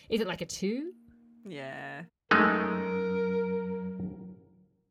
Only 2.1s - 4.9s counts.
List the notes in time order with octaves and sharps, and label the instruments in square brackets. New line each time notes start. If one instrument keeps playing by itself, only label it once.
[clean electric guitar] F#2 [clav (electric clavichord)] G#3 A3 D#4 [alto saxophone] A#4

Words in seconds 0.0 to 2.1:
is it like a two? Yeah.